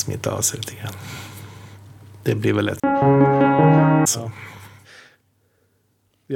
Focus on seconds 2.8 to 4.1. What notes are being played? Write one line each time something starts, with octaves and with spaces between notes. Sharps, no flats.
C#4
C#3
C#4
C#4
D#3
D#4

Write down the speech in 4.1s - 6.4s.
så. Ja.